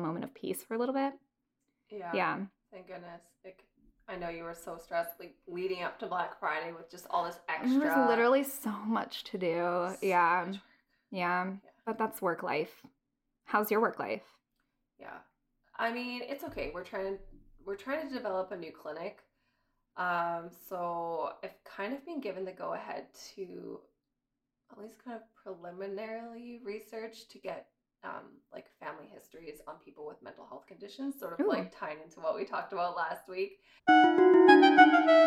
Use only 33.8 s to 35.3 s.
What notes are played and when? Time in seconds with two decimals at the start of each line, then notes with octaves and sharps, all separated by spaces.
33.88 D#4 F#5
34.04 F4
34.18 F#4
34.34 E4
34.48 D4 G#5
34.62 G5
34.78 D#4 F#5
34.93 F5
35.07 E5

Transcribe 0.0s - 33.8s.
moment of peace for a little bit. Yeah. Yeah. Thank goodness. I know you were so stressed like leading up to Black Friday with just all this extra. There was literally so much to do. so yeah. much. Yeah. Yeah. But that's work life. How's your work life? Yeah. I mean, it's okay. We're trying to we're trying to develop a new clinic. Um, so I've kind of been given the go ahead to at least kind of preliminarily research to get um, like family histories on people with mental health conditions, sort of Ooh. like tying into what we talked about last week